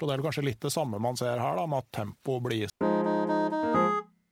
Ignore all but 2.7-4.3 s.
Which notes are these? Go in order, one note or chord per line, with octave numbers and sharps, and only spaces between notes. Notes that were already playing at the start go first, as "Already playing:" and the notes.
F3 G#3 D#4
D#4
D#4
D#4
A#3
F3 G#3 G#4